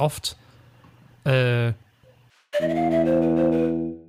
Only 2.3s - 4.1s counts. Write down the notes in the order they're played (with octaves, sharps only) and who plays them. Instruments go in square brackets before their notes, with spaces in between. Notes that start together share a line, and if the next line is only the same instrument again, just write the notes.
[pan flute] D5
[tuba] E2 [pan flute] D#5
[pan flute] E5
F5
E5
C5
B4
C5
B4